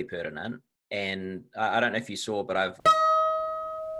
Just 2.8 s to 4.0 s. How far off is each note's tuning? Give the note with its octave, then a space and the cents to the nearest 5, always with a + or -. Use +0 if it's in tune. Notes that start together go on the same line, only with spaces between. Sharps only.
D#5 +35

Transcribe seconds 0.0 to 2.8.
pertinent. And I, I don't know if you saw, but I've